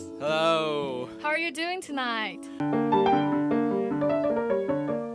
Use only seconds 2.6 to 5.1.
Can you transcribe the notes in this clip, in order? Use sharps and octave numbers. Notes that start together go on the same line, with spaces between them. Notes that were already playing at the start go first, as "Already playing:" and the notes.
Already playing: D3 G5
A#3
G3 A5
G5
D3
D3
A#3
G3
D3
D5
D3 E5
D5
A#3
A#4
G3 C#5
D3 C#5
A#3 D5